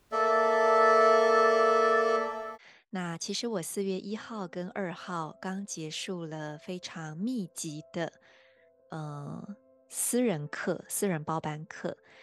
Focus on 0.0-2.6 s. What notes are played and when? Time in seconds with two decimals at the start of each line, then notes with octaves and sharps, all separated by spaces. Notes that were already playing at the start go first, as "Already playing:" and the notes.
0.12 A#3 A4 D5 E5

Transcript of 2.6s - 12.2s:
那其实我四月一号跟二号刚结束了非常密集的呃私人课、私人包班课，